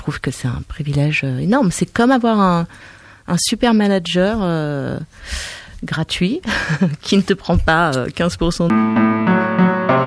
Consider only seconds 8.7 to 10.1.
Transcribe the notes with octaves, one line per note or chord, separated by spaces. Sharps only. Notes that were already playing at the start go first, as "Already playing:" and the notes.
Already playing: A2
A2
F#3
F#3
C3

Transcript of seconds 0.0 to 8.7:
trouve que c'est un privilège euh, énorme. C'est comme avoir un, un super manager euh, gratuit qui ne te prend pas euh, 15%